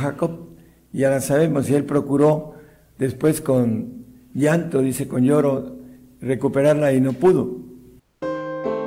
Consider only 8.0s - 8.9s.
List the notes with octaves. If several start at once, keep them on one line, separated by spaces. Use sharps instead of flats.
D#3 C5
A3 C4